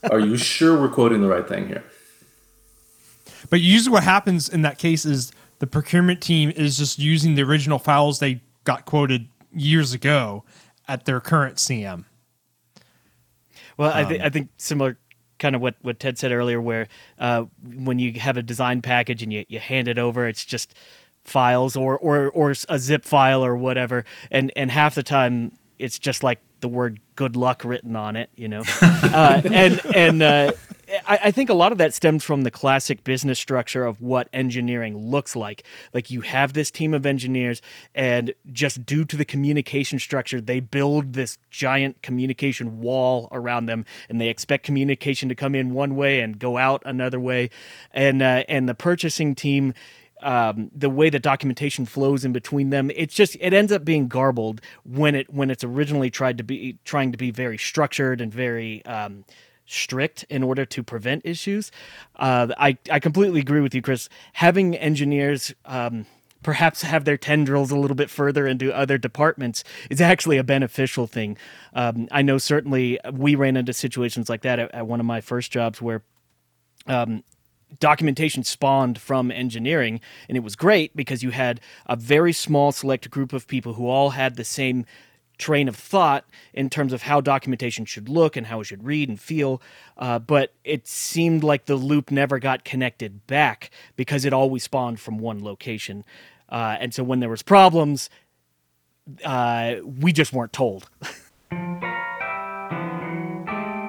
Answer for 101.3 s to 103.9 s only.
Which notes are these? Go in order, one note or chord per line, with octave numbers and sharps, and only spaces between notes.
F3
B4 C#5 F5 A#5
G3 E5 G5
D3 E3 F3 B3
E3 F#3
G#3 A3 G4 A4